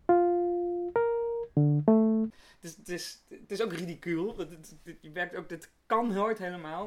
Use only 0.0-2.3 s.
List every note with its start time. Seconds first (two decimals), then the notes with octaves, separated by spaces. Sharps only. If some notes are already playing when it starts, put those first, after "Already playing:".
0.09 F4
0.96 A#4
1.57 D3
1.88 A3